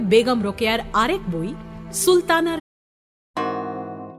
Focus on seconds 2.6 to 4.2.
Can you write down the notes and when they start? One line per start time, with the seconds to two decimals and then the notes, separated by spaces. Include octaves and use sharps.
3.37 G#2 E3 C4 F#4 A#4 C6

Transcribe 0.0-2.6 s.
বেগম রোকেয়ার আরেক বই, সুলতানার